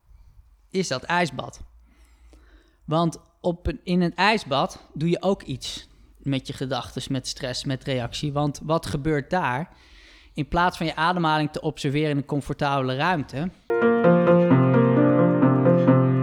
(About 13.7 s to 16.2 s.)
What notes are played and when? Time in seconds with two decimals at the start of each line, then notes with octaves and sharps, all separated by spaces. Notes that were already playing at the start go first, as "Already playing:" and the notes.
Already playing: F4 A#4
13.82 A#3
14.04 F3
14.27 F3
14.50 C3
14.74 A#3
14.96 D4
15.19 F3
15.42 C3
15.65 F3
15.87 C3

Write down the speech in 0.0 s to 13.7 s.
is dat ijsbad. Want op een, in een ijsbad doe je ook iets met je gedachten, met stress, met reactie. Want wat gebeurt daar? In plaats van je ademhaling te observeren in een comfortabele ruimte,